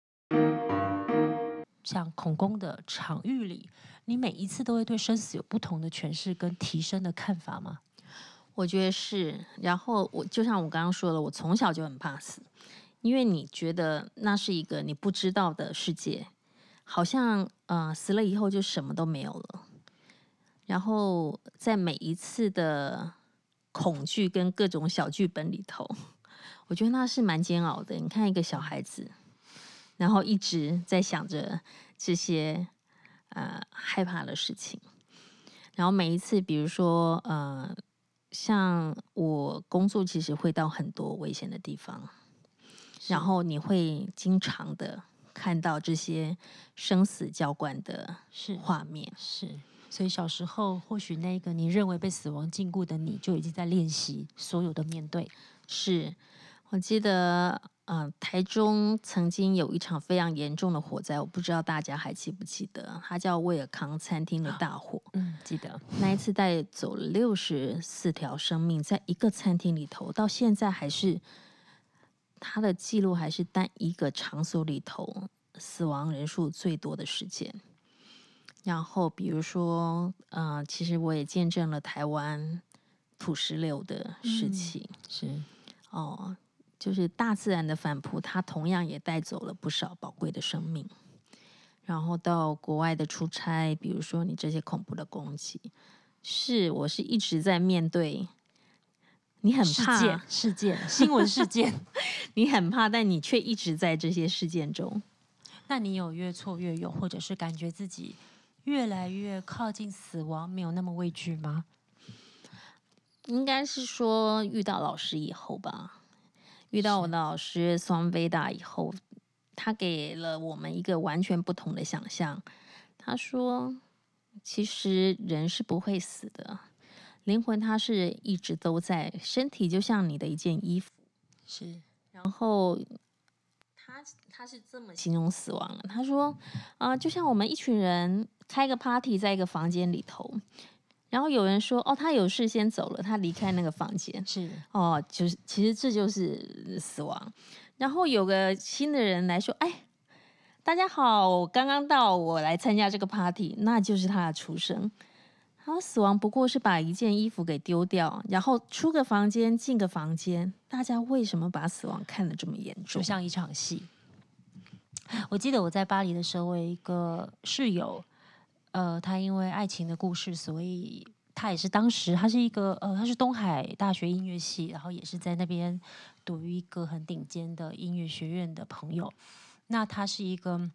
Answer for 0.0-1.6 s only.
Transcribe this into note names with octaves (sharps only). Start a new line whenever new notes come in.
D#3 A#3
G2
D#3 A#3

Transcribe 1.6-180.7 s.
像恐攻的场域里，你每一次都会对生死有不同的诠释跟提升的看法吗？我觉得是。然后我就像我刚刚说的，我从小就很怕死，因为你觉得那是一个你不知道的世界。好像呃死了以后就什么都没有了，然后在每一次的恐惧跟各种小剧本里头，我觉得那是蛮煎熬的。你看一个小孩子，然后一直在想着这些呃害怕的事情，然后每一次比如说呃像我工作其实会到很多危险的地方，然后你会经常的。看到这些生死交关的画面。是，是，所以小时候或许那个你认为被死亡禁锢的你就已经在练习所有的面对。是我记得，嗯、呃，台中曾经有一场非常严重的火灾，我不知道大家还记不记得，它叫威尔康餐厅的大火。嗯，记得那一次带走了六十四条生命，在一个餐厅里头，到现在还是。它的记录还是单一个场所里头死亡人数最多的事件。然后，比如说，呃，其实我也见证了台湾土石流的事情。嗯、是哦，就是大自然的反扑，它同样也带走了不少宝贵的生命。然后到国外的出差，比如说你这些恐怖的攻击，是我是一直在面对。你很怕事件，事件新闻事件，你很怕，但你却一直在这些事件中。那你有越挫越勇，或者是感觉自己越来越靠近死亡，没有那么畏惧吗？应该是说遇到老师以后吧，遇到我的老师 Swami Veda 以后，他给了我们一个完全不同的想象。他说，其实人是不会死的。灵魂它是一直都在，身体就像你的一件衣服，是。然后他他是这么形容死亡的，他说 啊、呃，就像我们一群人开个 party 在一个房间里头，然后有人说哦，他有事先走了，他离开那个房间，是哦，就是其实这就是死亡。然后有个新的人来说，哎，大家好，我刚刚到，我来参加这个 party，那就是他的出生。然后死亡不过是把一件衣服给丢掉，然后出个房间进个房间。大家为什么把死亡看得这么严重？就像一场戏。我记得我在巴黎的时候，我有一个室友，呃，他因为爱情的故事，所以他也是当时他是一个呃，他是东海大学音乐系，然后也是在那边读一个很顶尖的音乐学院的朋友。那她是一个